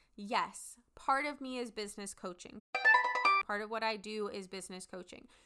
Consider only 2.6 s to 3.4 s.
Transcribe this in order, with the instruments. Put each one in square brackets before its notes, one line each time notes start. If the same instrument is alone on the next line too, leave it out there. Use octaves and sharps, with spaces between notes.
[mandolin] G5
A5
B5
B5
B5
G4 D6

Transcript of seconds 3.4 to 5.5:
Part of what I do is business coaching.